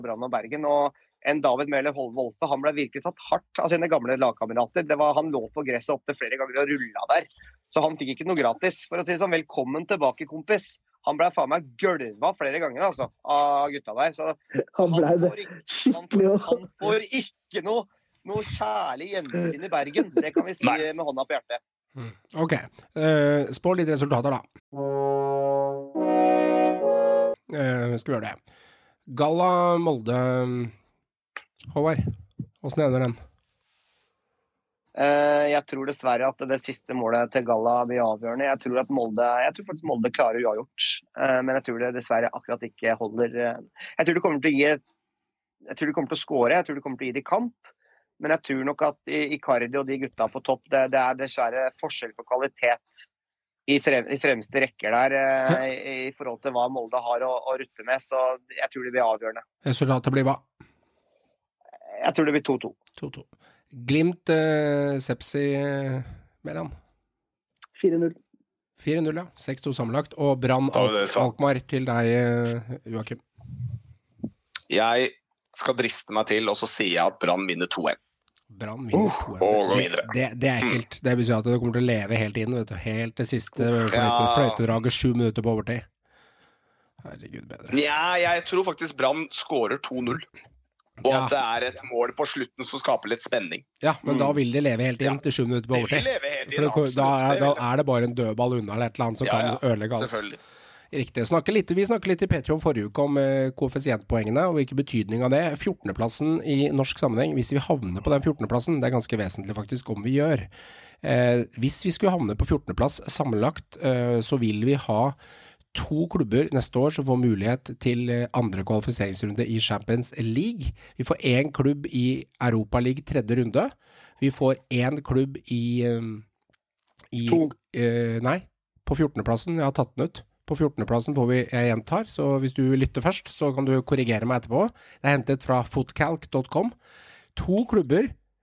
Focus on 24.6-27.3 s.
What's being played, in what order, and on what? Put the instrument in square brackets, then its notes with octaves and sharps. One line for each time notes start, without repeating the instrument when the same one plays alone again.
[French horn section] C#3
F#3 B3 D#4
F3 A#3 G#4 C#5